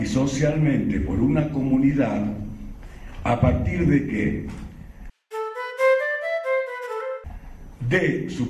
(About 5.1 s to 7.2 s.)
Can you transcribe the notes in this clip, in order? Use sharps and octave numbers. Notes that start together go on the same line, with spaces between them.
A4
B4
C5
D5
E5
C5
B4
B4
A4
C5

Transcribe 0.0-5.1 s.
y socialmente por una comunidad a partir de que